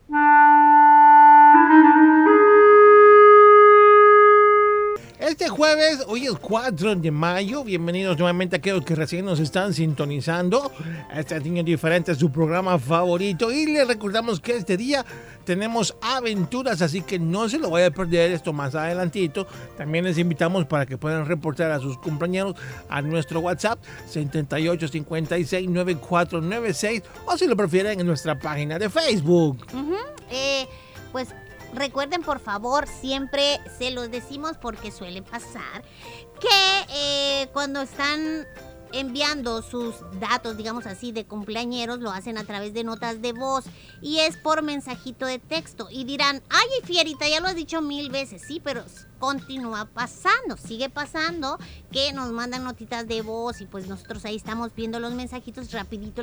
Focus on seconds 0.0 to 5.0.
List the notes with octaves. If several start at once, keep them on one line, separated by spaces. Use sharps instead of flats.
D4
E4
D#4
D4
D#4
G#4